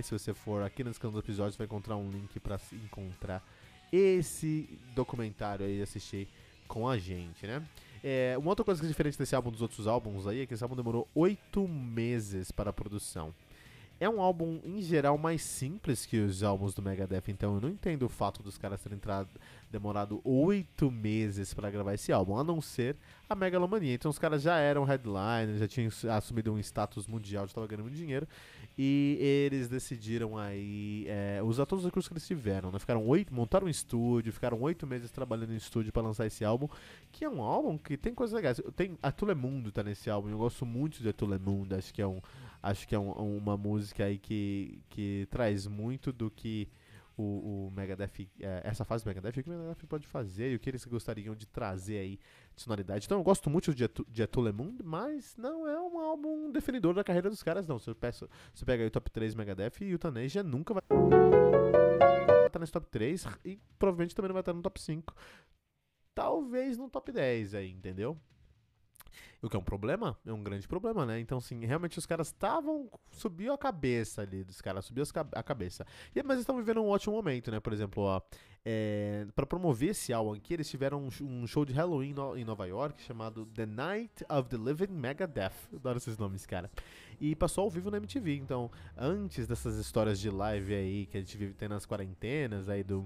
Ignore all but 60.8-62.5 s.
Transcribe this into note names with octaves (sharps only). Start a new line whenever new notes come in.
C#2 C#3 F#3 G#4
F#4 A4
G#4 B4
A4 C#5
B4 D5
C#5 F5
B4 D5